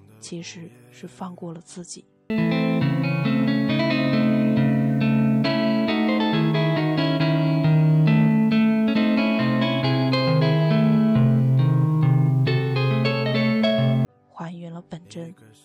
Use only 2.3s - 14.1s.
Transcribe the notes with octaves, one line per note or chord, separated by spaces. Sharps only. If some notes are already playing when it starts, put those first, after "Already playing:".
Already playing: A3
E3
C4
C#3 C4
C#4
A3 C4
C#4
C#3 D#4
E4
C4 D#4
A3
C#3
A3
A3 C#4 E4
A3 D#4 F#4
C5
A4
D#3 E4 G#4
E4 G#4
D#3 D#4 F#4
C#4 E4
D#3 C#4 E4
D#3
A3
A3
C#4
A3 C4 D#4
C#4 E4
C3 C4 D#4
C#4 E4
C3 E4 G#4
G#4 C5
D#3
E4 G#4
A3
C3
D#3
C3
C3 F#4 A4
G#4 C5
A3
A4 C#5
D#5
A3 A4 C#5
C#5 E5
C3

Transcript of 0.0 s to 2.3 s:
其实是放过了自己，